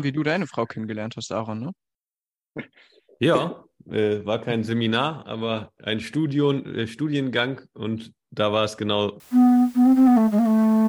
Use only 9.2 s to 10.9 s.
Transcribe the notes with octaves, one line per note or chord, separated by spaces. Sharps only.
B3
B3
C4
C4
B3
A3
G#3
A#3
A3